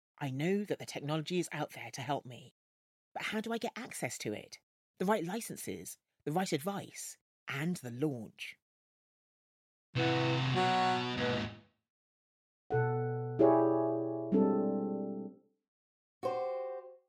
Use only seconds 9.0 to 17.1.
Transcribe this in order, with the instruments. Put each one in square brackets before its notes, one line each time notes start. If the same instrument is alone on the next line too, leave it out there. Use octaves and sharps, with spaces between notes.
[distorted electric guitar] C3 F#4 [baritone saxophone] E3
[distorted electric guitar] B2 [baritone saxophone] F#3
[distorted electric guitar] D#2 G#2 [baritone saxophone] B2
[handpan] B2 A4 F#5
E4 G4 G#4 C#5 D5
G3 G#3 C4 D4 A4
[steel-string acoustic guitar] F#4 G4 C5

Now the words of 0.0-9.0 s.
I know that the technology is out there to help me. But how do I get access to it? The right licenses, the right advice, and the launch?